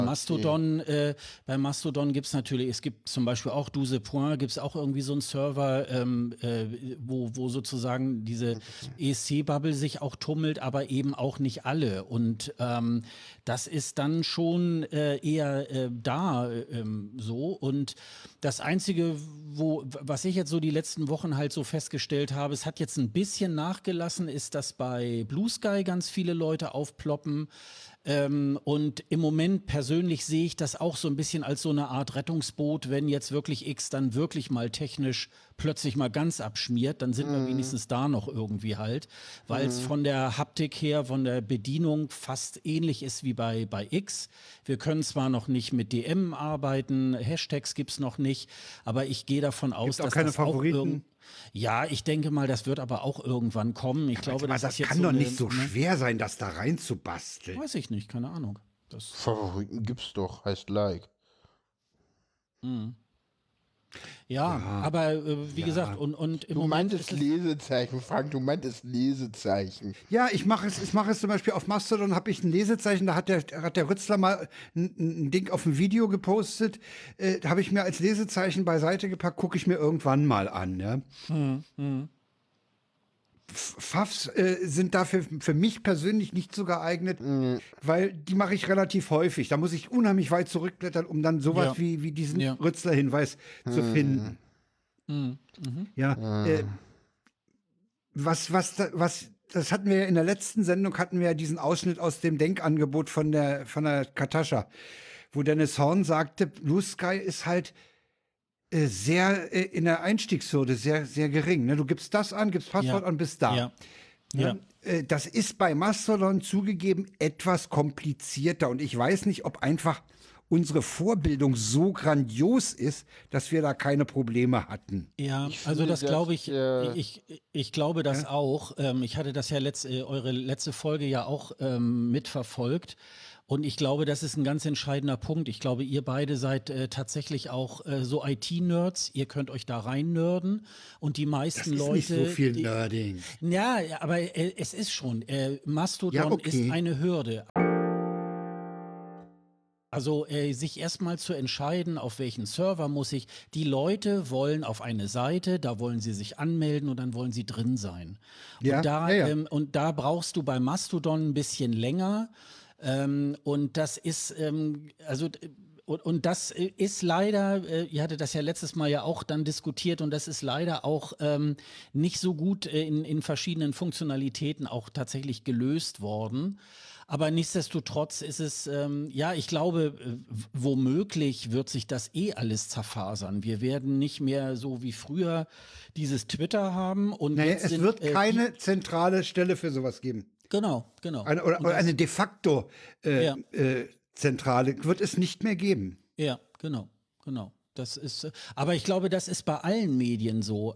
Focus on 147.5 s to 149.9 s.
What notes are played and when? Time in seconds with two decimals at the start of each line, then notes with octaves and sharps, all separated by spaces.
147.56 F3 A#3 D4 G4 A4 C#7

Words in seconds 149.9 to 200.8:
Also äh, sich erstmal zu entscheiden, auf welchen Server muss ich. Die Leute wollen auf eine Seite, da wollen sie sich anmelden und dann wollen sie drin sein. Ja, und, da, ja, ja. Ähm, und da brauchst du bei Mastodon ein bisschen länger. Ähm, und das ist, ähm, also und, und das äh, ist leider, äh, ihr hattet das ja letztes Mal ja auch dann diskutiert und das ist leider auch ähm, nicht so gut äh, in, in verschiedenen Funktionalitäten auch tatsächlich gelöst worden. Aber nichtsdestotrotz ist es, ähm, ja, ich glaube, äh, womöglich wird sich das eh alles zerfasern. Wir werden nicht mehr so wie früher dieses Twitter haben und Naja, es sind, wird äh, keine zentrale Stelle für sowas geben. genau, genau. Eine, oder, oder eine de facto äh, Ja. äh, Zentrale wird es nicht mehr geben. Ja, genau, genau. Das ist, äh, aber ich glaube, das ist bei allen Medien so.